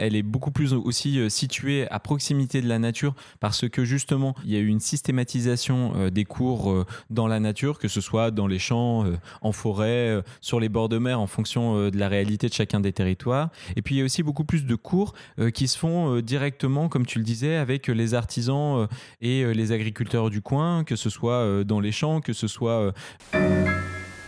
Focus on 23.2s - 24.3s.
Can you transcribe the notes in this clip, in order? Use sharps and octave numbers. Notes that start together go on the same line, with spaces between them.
G1 F#2 F#3 D#5 A6 D7
E6 G#6 C7